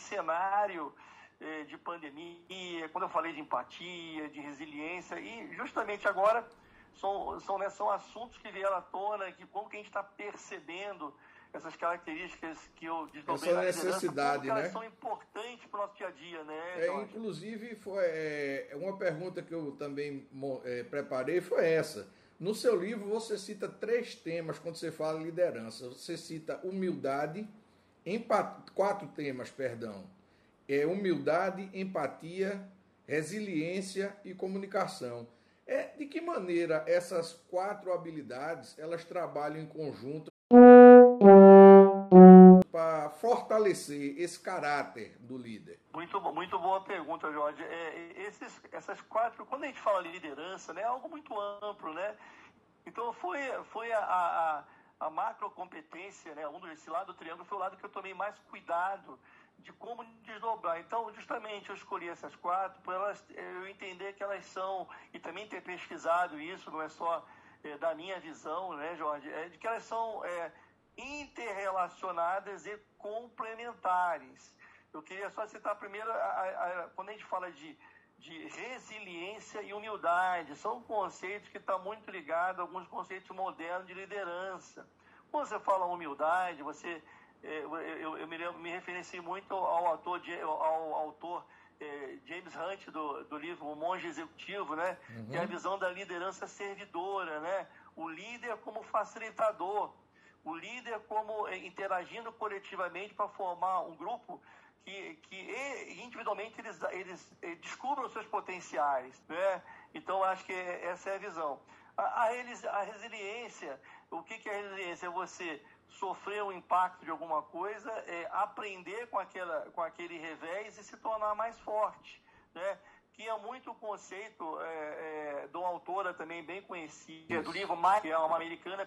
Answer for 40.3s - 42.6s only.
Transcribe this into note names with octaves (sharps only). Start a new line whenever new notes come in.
B3
G3
F#3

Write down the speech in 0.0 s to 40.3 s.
cenário é, de pandemia, quando eu falei de empatia, de resiliência, e justamente agora são, são, né, são assuntos que vieram à tona, que como que a gente está percebendo essas características que eu desdobrei Essa necessidade, né? Elas são importantes para o nosso dia a dia, né? É, inclusive, foi é, uma pergunta que eu também é, preparei foi essa. No seu livro, você cita três temas quando você fala liderança. Você cita humildade, empat... quatro temas, perdão. É humildade, empatia, resiliência e comunicação. É, de que maneira essas quatro habilidades elas trabalham em conjunto